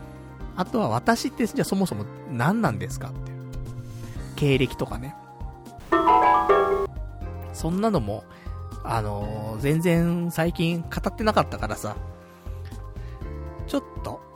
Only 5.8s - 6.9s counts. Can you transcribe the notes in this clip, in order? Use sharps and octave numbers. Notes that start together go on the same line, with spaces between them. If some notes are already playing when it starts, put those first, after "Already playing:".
E4 F#4 E5 D6 E6
A#4 F#5 A5 B5
D5 F#5 G#5 A5 B5
D6
G4 B4 D5 E5 G5 D6
G4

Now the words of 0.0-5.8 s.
あとは私ってじゃあそもそも何なんですかっていう。経歴とかね。